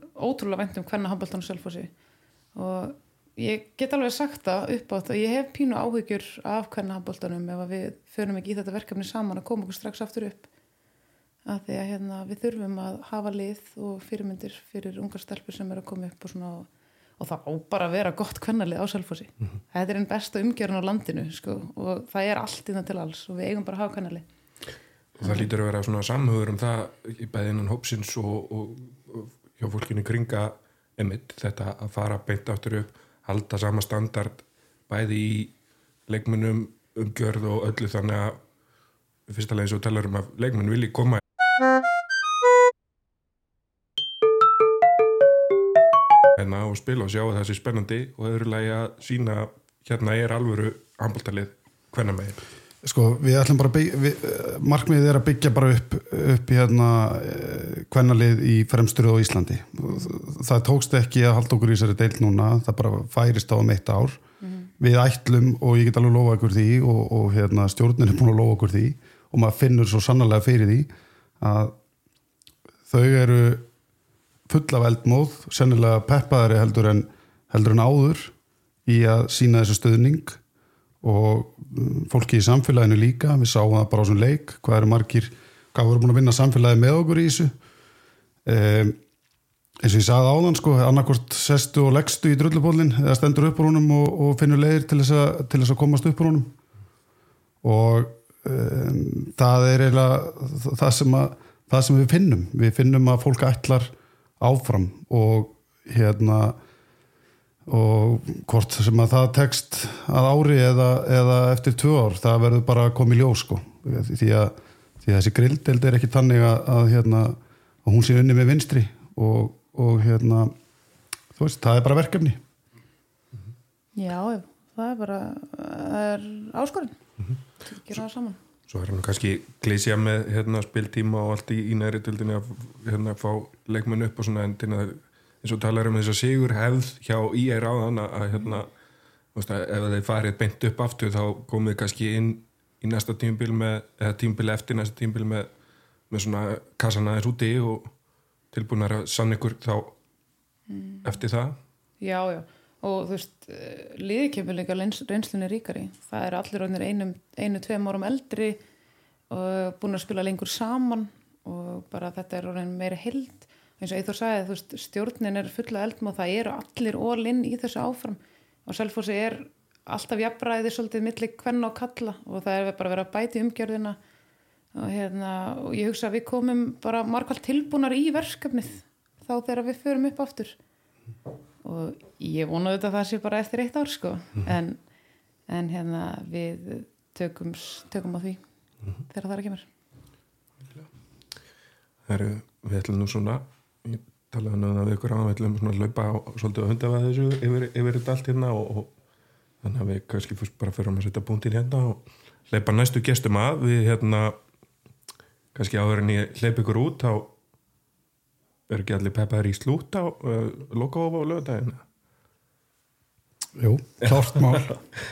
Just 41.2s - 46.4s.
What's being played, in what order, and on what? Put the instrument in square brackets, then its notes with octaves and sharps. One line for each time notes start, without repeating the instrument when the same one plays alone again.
[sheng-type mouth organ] F#5
C4
F5
G6
D#6
B4
[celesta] G7
A4
E6
A4
F5
A4
C#5
G4
E5
C#6
G#5
C#5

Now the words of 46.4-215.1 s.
hérna og spila og sjá að það sé spennandi og öðru lagi að sína hérna er alvöru handbóltalið hvenna megin Sko, við ætlum bara að byggja, markmiðið er að byggja bara upp, upp í hérna hvernalið í fremsturðu á Íslandi. Það tókst ekki að halda okkur í þessari deilt núna, það bara færist á um eitt ár. Við ætlum og ég get alveg lofa okkur því og, og hérna, stjórnin er búin að lofa okkur því og maður finnur svo sannlega fyrir því að þau eru full af eldmóð, sennilega peppaðari heldur en, heldur en áður í að sína þessu stöðning og fólki í samfélaginu líka. Við sáum það bara á svona leik hvað eru margir, hvað voru búin að vinna samfélagi með okkur í þessu. Um, eins og ég sagði áðan sko, annarkort sestu og leggstu í drullupólinn eða stendur upp á honum og, og finnur leiðir til þess, að, til þess að komast upp á honum. Og um, það er eiginlega það sem, að, það sem við finnum. Við finnum að fólk ætlar áfram og hérna og hvort sem að það tekst að ári eða, eða eftir tvö ár, það verður bara að koma í ljós sko, því að, því að þessi grilldeld er ekki tannig að, að, hérna, að hún sé unni með vinstri og og hérna þú veist, það er bara verkefni Já, það er bara það er áskorinn Mhm. gera það saman Svo er hann kannski glísja með hérna, spiltíma og allt í, í næri tildinni að hérna, fá leikmenn upp og svona endin að eins og talar um þess að sigur hefð hjá IR áðan að, að hérna, að ef þeir farið beint upp aftur þá komið kannski inn í næsta tímbil með, eða tímbil eftir næsta tímbil með, með svona kassan aðeins úti og tilbúin að sann ykkur þá eftir það? Já, já, og þú veist liði kemur líka reynslunni ríkari. Það er allir einum, einu, tveim árum eldri og búin að spila lengur saman og bara þetta er orðin meira held eins og Eithor sagði, þú veist, stjórnin er fulla eldum og það eru allir all-in í þessu áfram. Og Selfossi er alltaf jafnræði svolítið milli hvern og kalla og það er bara að vera að bæti umgjörðina og, hérna, og ég hugsa að við komum bara margvall tilbúnar í verkefnið þá þegar við förum upp aftur. Og ég vona þetta að það sé bara eftir eitt ár sko. En, en hérna við tökum, tökum á því þegar það er að kemur. Heru, við ætlum nú svona ég talaði nú að við ykkur á við ætlum svona að laupa á, svolítið að hundafa þessu yfir, yfir þetta allt hérna og, og þannig að við kannski fyrst bara fyrir að setja búntinn hérna og leipa næstu gestum að. Við hérna kannski áður en ég leip ykkur út þá er ekki allir peppaður í slút á uh, lokahofa og lögudaginn Jú, klárt mál.